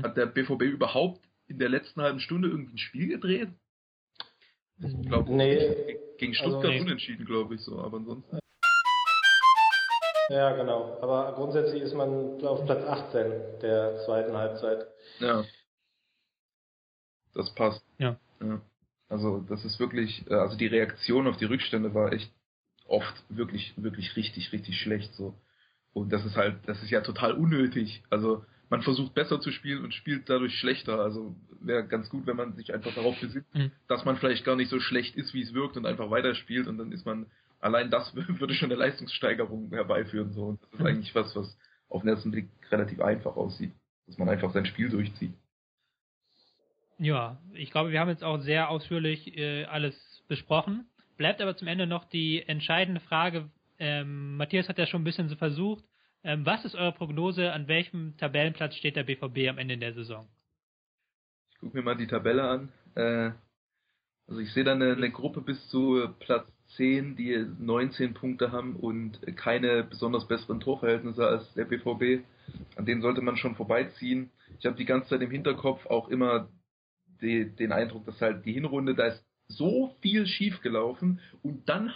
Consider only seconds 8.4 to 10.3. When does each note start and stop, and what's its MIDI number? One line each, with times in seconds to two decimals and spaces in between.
8.63 8.80 89
8.85 9.04 83
9.06 9.19 88
9.23 9.42 91
9.42 9.54 84
9.56 9.71 81
9.72 9.87 91
9.90 9.97 82
10.02 10.10 76
10.14 10.25 75